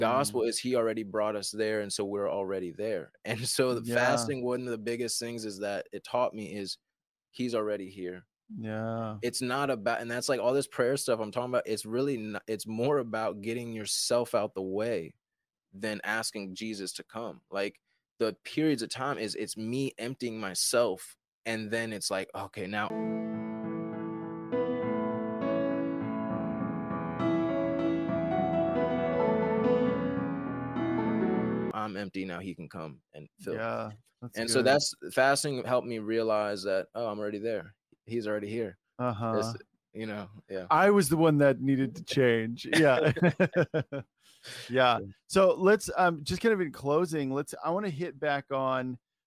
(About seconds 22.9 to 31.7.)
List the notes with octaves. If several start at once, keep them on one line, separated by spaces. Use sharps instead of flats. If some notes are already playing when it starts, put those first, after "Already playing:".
Already playing: E3 A3 A4
E3
A2
E3
E3
E3
E3 B3 B4
A2
A2
E3 C#4 C#5
E3
A2
E2
E2
E2
E2 E4 E5
E2 C#4 C#5
E3 E4 E5
E2 E4 E5
F#4 F#5
E2
E4 E5
E2
B3 B4
F#5
E3 E5
C#5
B4
A3 A4
E2
A3 A4
E2
B3 B4
E2 C#4
E2
B2
B2 E4
A3 A4
E2
F#3 F#4
B2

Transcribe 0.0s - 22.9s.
gospel is he already brought us there and so we're already there and so the yeah. fasting one of the biggest things is that it taught me is he's already here yeah it's not about and that's like all this prayer stuff i'm talking about it's really not, it's more about getting yourself out the way than asking jesus to come like the periods of time is it's me emptying myself and then it's like okay now